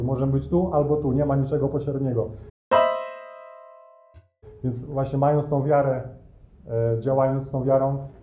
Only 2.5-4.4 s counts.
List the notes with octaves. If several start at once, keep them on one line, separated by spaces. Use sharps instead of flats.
C5 D#5 E5 B5